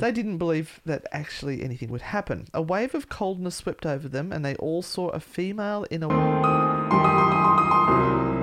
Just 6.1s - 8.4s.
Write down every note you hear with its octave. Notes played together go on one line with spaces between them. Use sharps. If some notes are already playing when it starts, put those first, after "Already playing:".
Already playing: D#2 D#3 A3 C4 C6
D#6
F#2 D#3 G3 C6
D#6
C6
D#6
C6
D#6
C6
C2 C3 F#3